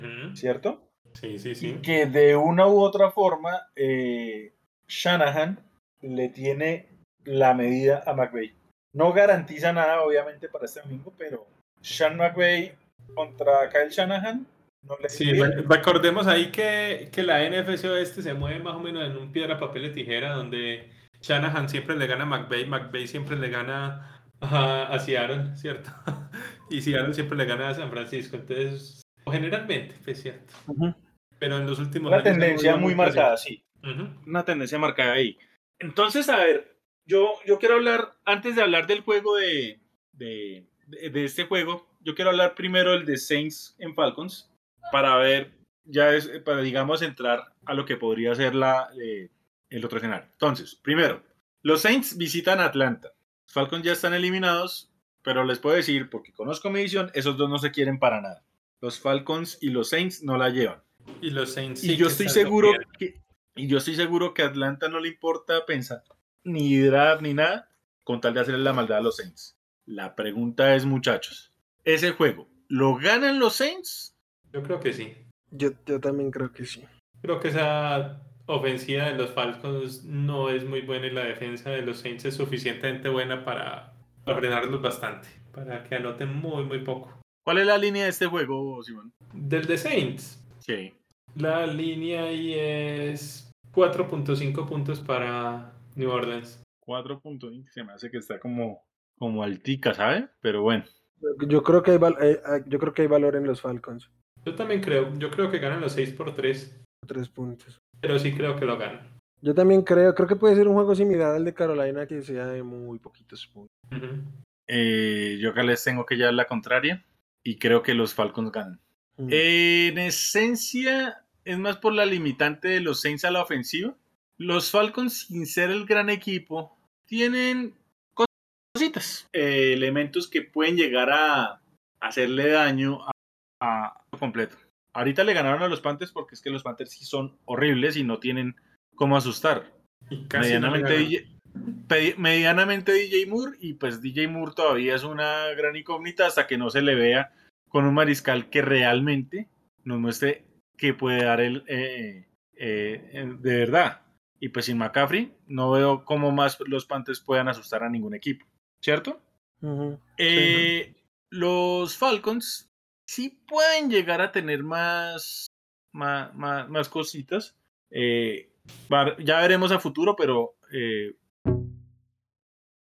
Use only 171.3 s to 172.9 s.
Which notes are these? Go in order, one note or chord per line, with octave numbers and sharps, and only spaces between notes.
A#1 F#2 B2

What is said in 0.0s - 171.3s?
¿cierto? Sí, sí, sí. Y que de una u otra forma, eh, Shanahan le tiene la medida a McVeigh. No garantiza nada, obviamente, para este domingo, pero Sean McVeigh contra Kyle Shanahan no le Sí, recordemos ahí que, que la NFC oeste se mueve más o menos en un piedra, papel y tijera, donde Shanahan siempre le gana a McVeigh, McVeigh siempre le gana a, Seattle, ¿cierto? y Seattle siempre le gana a San Francisco. Entonces, generalmente, es cierto. Pero en los últimos Una tendencia muy marcada, sí. Una tendencia marcada ahí. Entonces, a ver, yo, yo quiero hablar, antes de hablar del juego de, de, de, este juego, yo quiero hablar primero del de Saints en Falcons, para ver, ya es, para digamos entrar a lo que podría ser la, eh, el otro escenario. Entonces, primero, los Saints visitan Atlanta. Los Falcons ya están eliminados, pero les puedo decir, porque conozco mi visión, esos dos no se quieren para nada. Los Falcons y los Saints no la llevan. Y los Saints. y yo estoy seguro que, y yo estoy seguro que a Atlanta no le importa pensar ni draft ni nada, con tal de hacerle la maldad a los Saints. La pregunta es, muchachos, ¿ese juego lo ganan los Saints? Yo creo que sí. Yo, yo también creo que sí. Creo que esa ofensiva de los Falcons no es muy buena y la defensa de los Saints es suficientemente buena para, frenarlos bastante, para que anoten muy, muy poco. ¿Cuál es la línea de este juego, Simón? Del de Saints. Sí. La línea ahí es 4.5 puntos para New Orleans. Cuatro puntos, se me hace que está como, como altica, ¿sabe? Pero bueno. Yo creo, que hay eh, ah, yo creo que hay valor en los Falcons. Yo también creo. Yo creo que ganan los 6 por 3. Tres puntos. Pero sí creo que lo ganan. Yo también creo. Creo que puede ser un juego similar al de Carolina que sea de muy poquitos puntos. Eh, yo acá les tengo que llevar la contraria. Y creo que los Falcons ganan. en esencia, es más por la limitante de los Saints a la ofensiva. Los Falcons, sin ser el gran equipo, tienen cositas, eh, elementos que pueden llegar a hacerle daño a, completo. Ahorita le ganaron a los Panthers porque es que los Panthers sí son horribles y no tienen cómo asustar. medianamente, DJ, medianamente DJ Moore y pues DJ Moore todavía es una gran incógnita hasta que no se le vea con un mariscal que realmente nos muestre que puede dar el eh, eh, de verdad. Y pues sin McCaffrey, no veo cómo más los Panthers puedan asustar a ningún equipo, ¿cierto? Eh, los Falcons sí pueden llegar a tener más, más, más, cositas. Eh, ya veremos a futuro, pero eh,